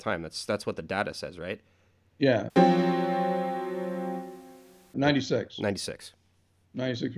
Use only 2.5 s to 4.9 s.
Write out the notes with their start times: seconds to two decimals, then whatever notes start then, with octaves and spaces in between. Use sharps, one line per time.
2.56 F3 F#3 C4